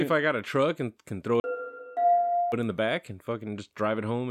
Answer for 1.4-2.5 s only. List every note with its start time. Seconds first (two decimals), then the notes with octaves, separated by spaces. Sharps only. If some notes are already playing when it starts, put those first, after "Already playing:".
1.44 B4
1.97 F5